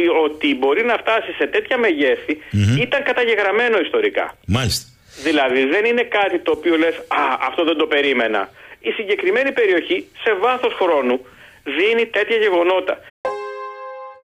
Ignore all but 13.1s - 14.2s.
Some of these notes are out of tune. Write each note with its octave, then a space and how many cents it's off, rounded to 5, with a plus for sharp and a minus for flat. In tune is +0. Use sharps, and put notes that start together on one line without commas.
G#4 -15 C5 +0